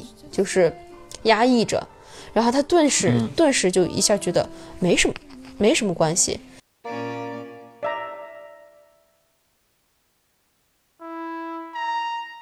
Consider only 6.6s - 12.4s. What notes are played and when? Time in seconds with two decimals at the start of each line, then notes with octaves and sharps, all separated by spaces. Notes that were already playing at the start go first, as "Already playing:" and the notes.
6.85 A#2 A#3 C#4 D5
7.83 D5 E5 A#5
11.01 E4
11.74 A#5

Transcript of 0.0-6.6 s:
就是压抑着。然后他顿时、嗯。顿时就一下觉得没什么没什么关系，